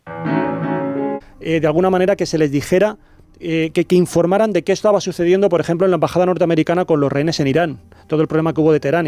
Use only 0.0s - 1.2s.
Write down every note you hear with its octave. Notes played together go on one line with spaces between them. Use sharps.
E2
D#3 A3 C#4 F#4
E2
D#3 A3 C#4 F#4
C#3
G#3 C#4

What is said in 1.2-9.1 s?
eh, de alguna manera que se les dijera eh, que, que, informaran de qué estaba sucediendo, por ejemplo, en la embajada norteamericana con los rehenes en Irán, todo el problema que hubo de Teherán.